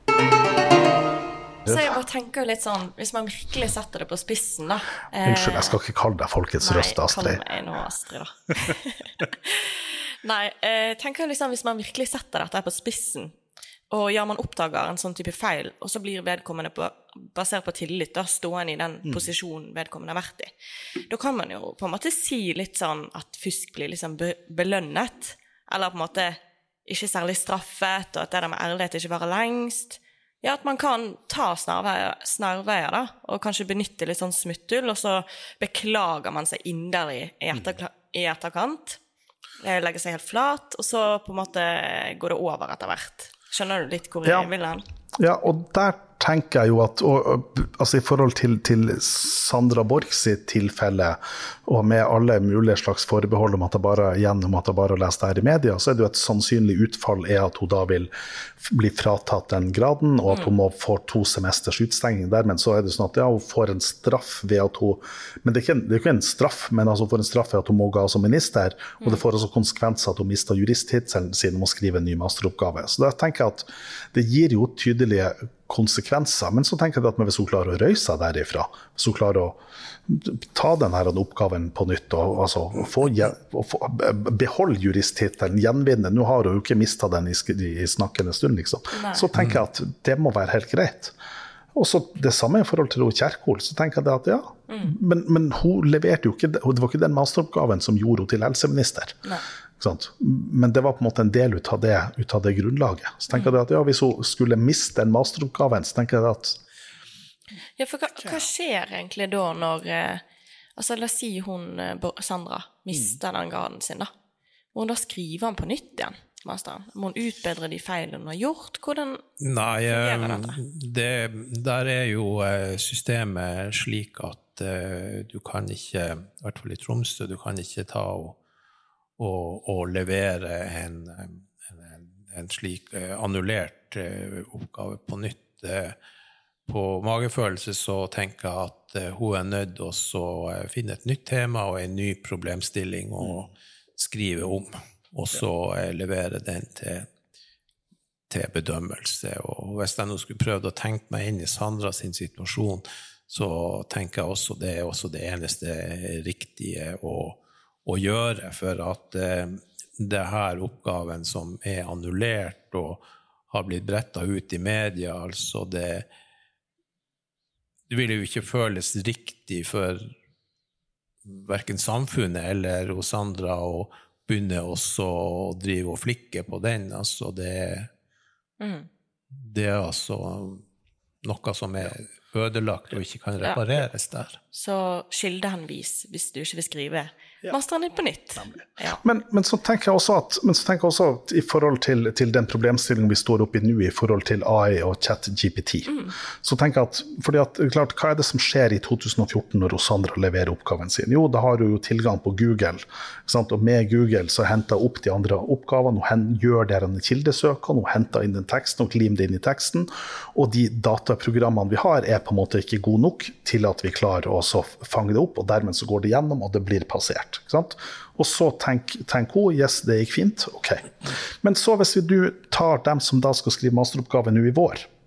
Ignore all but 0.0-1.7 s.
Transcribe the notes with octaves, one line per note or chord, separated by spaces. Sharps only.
A4
C3 A#4
A4
G3 G4
F#4
D#3 F4
D#4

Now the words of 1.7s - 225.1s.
Altså, jeg bare tenker litt sånn, Hvis man virkelig setter det på spissen, da eh, Unnskyld, jeg skal ikke kalle deg Folkets Nei, røst, Astrid. Nei, kall meg nå Astrid, da. Nei, jeg tenker liksom, hvis man virkelig setter dette på spissen, og ja, man oppdager en sånn type feil, og så blir vedkommende på, basert på tillit da, stående i den mm. posisjonen vedkommende har vært i, da kan man jo på en måte si litt sånn at fusk blir liksom be belønnet eller på en måte ikke særlig straffet, og at det der med ærlighet ikke varer lengst. Ja, at man kan ta snarveier, snarveier da, og kanskje benytte litt sånn smutthull, og så beklager man seg inderlig i, etter, i etterkant. Legger seg helt flat, og så på en måte går det over etter hvert. Skjønner du litt hvor jeg vil hen? Ja, og der tenker jeg jo at og, altså I forhold til, til Sandra Borch sitt tilfelle, og med alle mulige slags forbehold om at jeg bare gjennom at jeg bare har lest det her i media, så er det jo et sannsynlig utfall er at hun da vil bli fratatt den graden, og at hun må få to semesters utstenging dermed. Så er det sånn at ja, hun får en straff ved at hun Men det er ikke det er ikke en straff, men altså hun får en straff ved at hun må gå av som minister, og det får også konsekvenser at hun mister juristtittelen sin og må skrive en ny masteroppgave. Så da tenker jeg at det gir jo tydelige konsekvenser. Men så tenker jeg at hvis hun klarer å røyse seg derifra, hvis hun klarer å ta denne oppgaven på nytt og altså, få, få, beholde juristtittelen, gjenvinne Nå har hun jo ikke mista den i, snakkende stund, liksom. Nei. Så tenker jeg at det må være helt greit. Og så Det samme i forhold til Kjerkol. så tenker jeg at ja, mm. men, men, hun leverte jo ikke, det var ikke den masteroppgaven som gjorde henne til helseminister. Men det var på en måte en del ut av det, ut av det grunnlaget. Så tenker jeg at ja, Hvis hun skulle miste den masteroppgaven, så tenker jeg at Ja, for hva, hva skjer egentlig da når eh, altså La oss si hun eh, Sandra mister mm. den graden sin, da. Må hun da skrive den på nytt igjen? Masteren? Må hun utbedre de feilene hun har gjort? Hvordan Nei, dette? det, der er jo systemet slik at du kan ikke, i hvert fall i Tromsø, du kan ikke ta og og, og levere en, en, en slik eh, annullert eh, oppgave på nytt. Eh, på magefølelse så tenker jeg at eh, hun er nødt til å eh, finne et nytt tema og en ny problemstilling å skrive om, og så eh, levere den til, til bedømmelse. Og hvis jeg nå skulle prøvd å tenke meg inn i Sandra sin situasjon, så tenker jeg også det er også det eneste riktige å, å gjøre. For at eh, det her oppgaven som er annullert og har blitt bretta ut i media, altså det Det vil jo ikke føles riktig for verken samfunnet eller hos Sandra å begynne også å drive og flikke på den. Altså det, det er altså noe som er ødelagt og ikke kan repareres der. Så kildehenvis hvis du ikke vil skrive masteren din på nytt. Ja. Men, men, så tenker jeg også at, men så tenker jeg også at i forhold til, til den problemstillingen vi står oppe i nå, i forhold til AI og chat-GPT, Mm. så tenker jeg at, fordi at klart, Hva er det som skjer i 2014 når Rosandra leverer oppgaven sin? Jo, da har hun jo tilgang på Google. Sant? Og med Google så henter hun opp de andre oppgavene, hun hen- gjør denne kildesøkene, hun henter inn den teksten og limer det inn i teksten. Og de dataprogrammene vi har, er på en måte ikke god nok til at vi klarer å fange det opp, og dermed så går det gjennom, og det blir passert. Og så tenker tenk hun yes, det gikk fint, ok. Men så hvis vi, du tar dem som da skal skrive masteroppgave nå i vår,